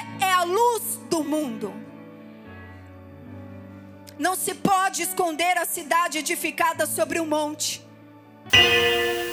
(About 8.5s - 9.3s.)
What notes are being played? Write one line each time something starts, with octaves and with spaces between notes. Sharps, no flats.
A#3 F4 B6 D#7 F7 F#7